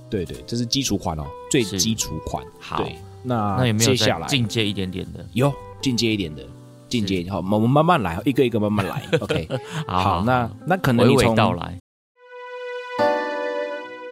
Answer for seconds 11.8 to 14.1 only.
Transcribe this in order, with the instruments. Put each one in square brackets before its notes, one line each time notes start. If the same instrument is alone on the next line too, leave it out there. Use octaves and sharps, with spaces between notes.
[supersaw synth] B4
[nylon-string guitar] B3 D#4 F#4 [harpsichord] D4 [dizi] D5